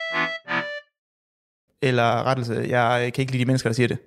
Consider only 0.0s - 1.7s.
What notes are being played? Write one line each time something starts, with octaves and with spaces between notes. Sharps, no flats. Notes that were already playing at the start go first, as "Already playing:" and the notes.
Already playing: E5
E3 B3 D4 F4
C3 F3 B3 E4 D5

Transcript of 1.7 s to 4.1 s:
Eller rettelse. Jeg kan ikke lide de mennesker, der siger det.